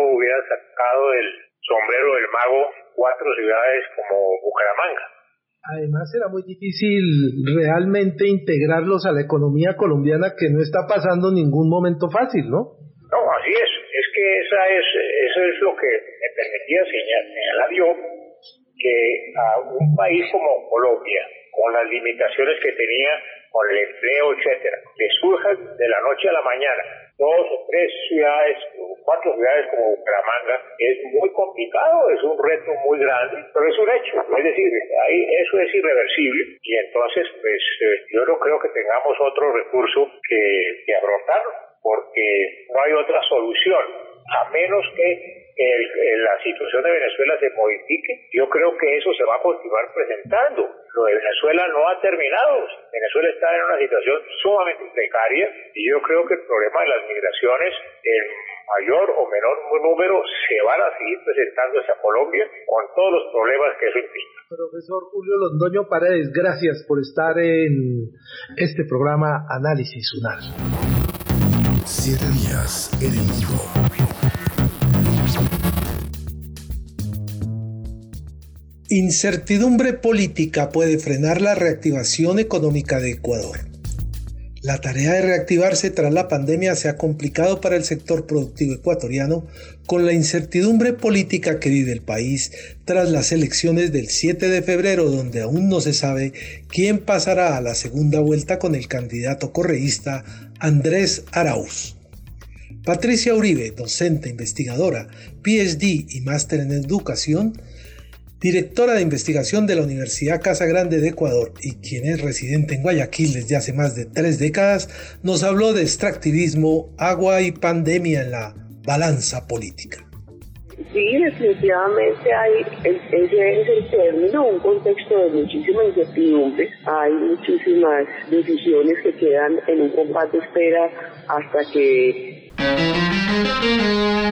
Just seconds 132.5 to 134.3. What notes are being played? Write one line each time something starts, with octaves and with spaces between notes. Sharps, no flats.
C#3
E3
F3
G3
G#3
C4
A#3
G#3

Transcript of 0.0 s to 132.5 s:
hubiera sacado el sombrero del mago cuatro ciudades como Bucaramanga. Además era muy difícil realmente integrarlos a la economía colombiana que no está pasando ningún momento fácil, ¿no? No, así es. Es que esa es, eso es lo que me permitía señalar yo, que a un país como Colombia, con las limitaciones que tenía con el empleo, etcétera, le surja de la noche a la mañana dos o tres ciudades, cuatro ciudades como Bucaramanga, es muy complicado, es un reto muy grande, pero es un hecho, es decir, ahí eso es irreversible y entonces pues eh, yo no creo que tengamos otro recurso que, que porque no hay otra solución, a menos que la situación de Venezuela se modifique, yo creo que eso se va a continuar presentando. Lo de Venezuela no ha terminado. Venezuela está en una situación sumamente precaria y yo creo que el problema de las migraciones, mayor o menor número, se van a seguir presentándose a Colombia con todos los problemas que eso implica. Profesor Julio Londoño Paredes, gracias por estar en este programa Análisis UNAL. Siete días en el Incertidumbre política puede frenar la reactivación económica de Ecuador. La tarea de reactivarse tras la pandemia se ha complicado para el sector productivo ecuatoriano con la incertidumbre política que vive el país tras las elecciones del 7 de febrero donde aún no se sabe quién pasará a la segunda vuelta con el candidato correísta Andrés Arauz. Patricia Uribe, docente investigadora, PhD y máster en educación, directora de investigación de la Universidad Casa Grande de Ecuador y quien es residente en Guayaquil desde hace más de tres décadas, nos habló de extractivismo, agua y pandemia en la balanza política. Sí, definitivamente hay, ese es el término, un contexto de muchísima incertidumbre. Hay muchísimas decisiones que quedan en un compás de espera hasta que